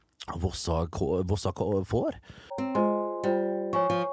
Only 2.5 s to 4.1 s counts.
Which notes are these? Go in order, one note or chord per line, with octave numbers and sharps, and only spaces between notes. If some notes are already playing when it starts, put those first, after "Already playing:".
Already playing: C#5 G5 A#5
C4
G#3 F4 C5 D#5 G#5 C6
G3 F4 C5 G5
F3 C#5 G#5 C#6
F3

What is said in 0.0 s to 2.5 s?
Vossa, Vossa får.